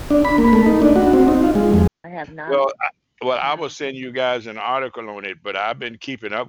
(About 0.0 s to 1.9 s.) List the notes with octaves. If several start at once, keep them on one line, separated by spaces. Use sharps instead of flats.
D4
B5
A#3
A3
D#4
D4
F#4
C4
D#4
F4
G#3
F2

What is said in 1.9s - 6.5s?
I have not. Well, I, well, I will send you guys an article on it, but I've been keeping up